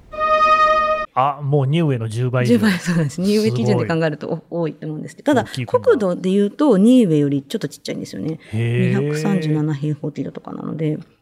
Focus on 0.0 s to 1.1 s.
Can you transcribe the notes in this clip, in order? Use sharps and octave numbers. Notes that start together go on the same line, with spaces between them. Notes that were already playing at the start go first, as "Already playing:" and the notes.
D#5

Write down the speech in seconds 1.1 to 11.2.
あ、もうニューウェイの10倍以上。10倍そうです。ニーウェイ基準で考えるとお多いと思うんですけど、ただ、国国土で言うと、ニーウェイよりちょっとちっちゃいんですよね。へー237平方キロとかなので、